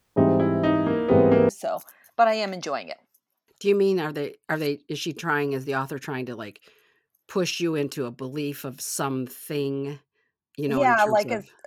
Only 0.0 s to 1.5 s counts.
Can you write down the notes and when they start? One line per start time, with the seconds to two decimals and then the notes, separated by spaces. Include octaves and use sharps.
0.16 G#2 E3 G3 C4 D#4
0.40 E4
0.63 D#4
0.86 A#3
1.08 G#2 E3 G3 B3 C4
1.31 A#3